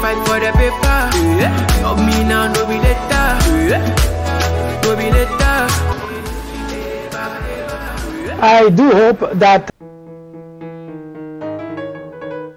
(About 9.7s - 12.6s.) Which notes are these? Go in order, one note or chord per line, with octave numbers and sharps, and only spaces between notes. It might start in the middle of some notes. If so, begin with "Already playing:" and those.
E3
E3
E3
E3
D#3
D#3
G#2 D#4
E4
D#3
C#5
E2 C#5
B4
D#3 C#5
B4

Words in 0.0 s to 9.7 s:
fight for the paper. Of me now, no be later. No be later. I do hope that